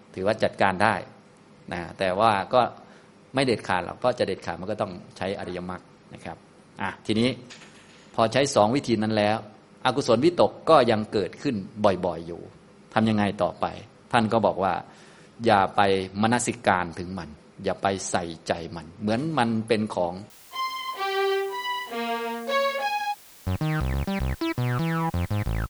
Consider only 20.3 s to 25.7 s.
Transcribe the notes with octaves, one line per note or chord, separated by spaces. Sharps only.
C6
G4
B5
A#3
C#5
G#5
F#2
D#3
C2
C#2
G3
C2
E4
B2
E3
F2
G#2
A1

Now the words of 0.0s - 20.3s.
ถือว่าจัดการได้นะแต่ว่าก็ไม่เด็ดขาดหรอกเพราะจะเด็ดขาดมันก็ต้องใช้อริยมรรคนะครับอะทีนี้พอใช้สองวิธีนั้นแล้วอกุศลวิตกก็ยังเกิดขึ้นบ่อยๆอยู่ทำยังไงต่อไปท่านก็บอกว่าอย่าไปมนสิการถึงมันอย่าไปใส่ใจมัน เหมือนมันเป็นของ